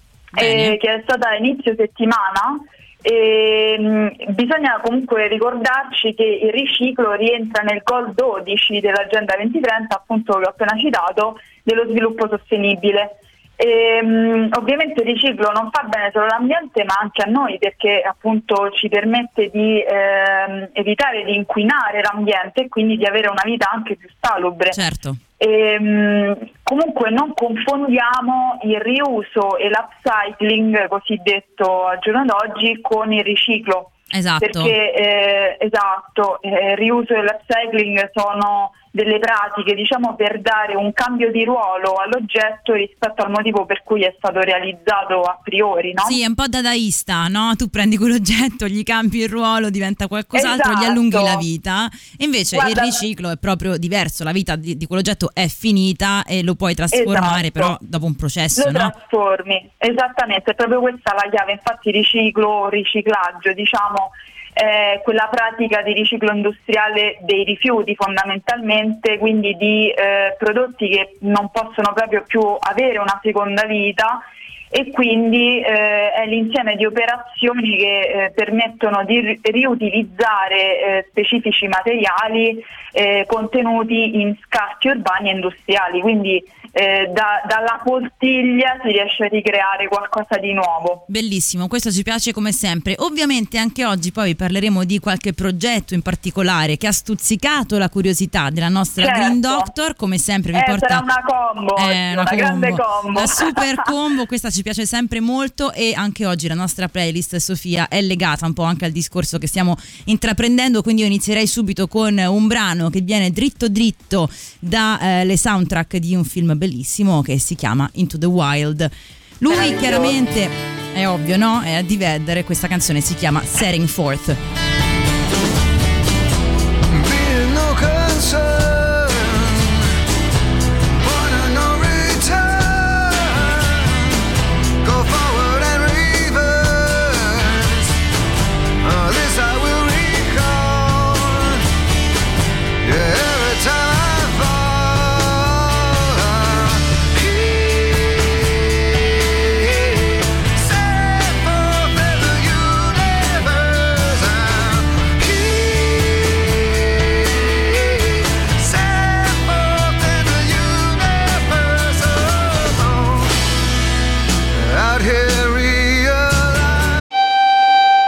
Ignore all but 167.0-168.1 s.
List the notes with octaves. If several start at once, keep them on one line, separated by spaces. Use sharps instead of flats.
G5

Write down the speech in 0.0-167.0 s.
eh, che è stata inizio settimana. E, mh, bisogna comunque ricordarci che il riciclo rientra nel goal 12 dell'agenda 2030, appunto che ho appena citato, dello sviluppo sostenibile. E, mh, ovviamente il riciclo non fa bene solo all'ambiente ma anche a noi perché appunto ci permette di ehm, evitare di inquinare l'ambiente e quindi di avere una vita anche più salubre. Certo. Ehm, comunque non confondiamo il riuso e l'upcycling cosiddetto al giorno d'oggi con il riciclo. Esatto. Perché eh, esatto, eh, il riuso e l'upcycling sono delle pratiche diciamo per dare un cambio di ruolo all'oggetto rispetto al motivo per cui è stato realizzato a priori, no? Sì, è un po' dadaista, no? Tu prendi quell'oggetto, gli cambi il ruolo, diventa qualcos'altro, gli Esatto. allunghi la vita. E invece Guarda- il riciclo è proprio diverso, la vita di, di quell'oggetto è finita e lo puoi trasformare Esatto. però dopo un processo, lo no? trasformi, esattamente, è proprio questa la chiave, infatti riciclo, riciclaggio, diciamo, è quella pratica di riciclo industriale dei rifiuti fondamentalmente, quindi di eh, prodotti che non possono proprio più avere una seconda vita e quindi eh, è l'insieme di operazioni che eh, permettono di ri- riutilizzare eh, specifici materiali eh, contenuti in scarti urbani e industriali, quindi eh, da- dalla poltiglia si riesce a ricreare qualcosa di nuovo. Bellissimo, questo ci piace come sempre. Ovviamente anche oggi poi parleremo di qualche progetto in particolare che ha stuzzicato la curiosità della nostra Certo. Green Doctor, come sempre vi Eh, porta sarà una combo, oggi, una grande combo. La super combo, questa ci piace sempre molto e anche oggi la nostra playlist Sofia è legata un po' anche al discorso che stiamo intraprendendo, quindi io inizierei subito con un brano che viene dritto dritto dalle soundtrack di un film bellissimo che si chiama Into the Wild. Lui chiaramente è ovvio, no? È di Vedder, questa canzone si chiama Setting Forth.